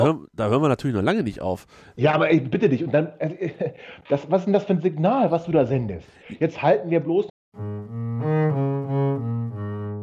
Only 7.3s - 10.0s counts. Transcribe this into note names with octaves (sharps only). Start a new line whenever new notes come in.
G#2
A#2
D#3
C#3
C#3
A#2
G#2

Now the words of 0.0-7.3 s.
hören, da hören wir natürlich noch lange nicht auf. Ja, aber ey, bitte dich. Und dann, äh, das, was ist denn das für ein Signal, was du da sendest? Jetzt halten wir bloß